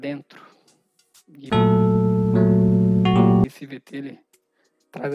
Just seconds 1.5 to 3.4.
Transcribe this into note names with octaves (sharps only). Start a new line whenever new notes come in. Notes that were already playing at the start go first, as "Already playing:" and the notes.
A#2 F#3 A3 A4
A#2 F#3 A3
F#4
A#2 F#3 A3 G4